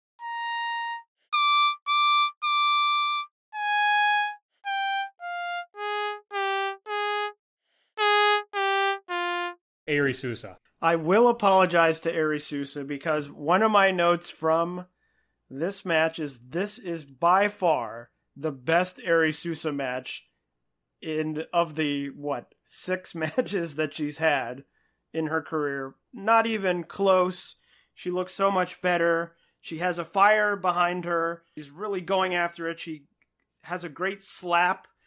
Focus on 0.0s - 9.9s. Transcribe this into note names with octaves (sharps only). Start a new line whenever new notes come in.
A#5
D6
D6
D6
G#5
G5
F5
G#4
G4
G#4
G#4
G4
F4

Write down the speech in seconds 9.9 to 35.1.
Eri Susa? I will apologize to Eri Susa because one of my notes from this match is this is by far the best Eri Susa match in of the what six matches that she's had in her career. Not even close. She looks so much better. She has a fire behind her. She's really going after it. She has a great slap